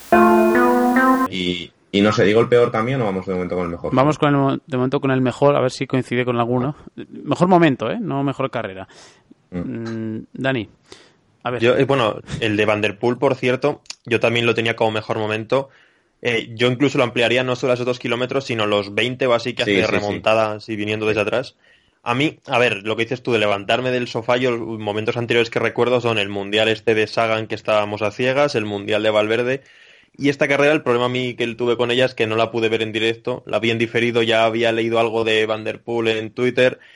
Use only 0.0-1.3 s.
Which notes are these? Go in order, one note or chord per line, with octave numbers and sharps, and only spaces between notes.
A3 F4
B3
C4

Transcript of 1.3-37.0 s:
¿eh? Y, y no sé, digo el peor también o vamos de momento con el mejor. Vamos con el, de momento con el mejor, a ver si coincide con alguno. Mejor momento, ¿eh? No mejor carrera. Mm. Mm, Dani. Yo, eh, bueno, el de Vanderpool, por cierto, yo también lo tenía como mejor momento. Eh, yo incluso lo ampliaría no solo a esos dos kilómetros, sino los 20 o así que hace remontadas y viniendo desde atrás. A mí, a ver, lo que dices tú de levantarme del sofá, yo los momentos anteriores que recuerdo son el mundial este de Sagan que estábamos a ciegas, el mundial de Valverde. Y esta carrera, el problema a mí que tuve con ella es que no la pude ver en directo, la vi en diferido, ya había leído algo de Vanderpool en Twitter.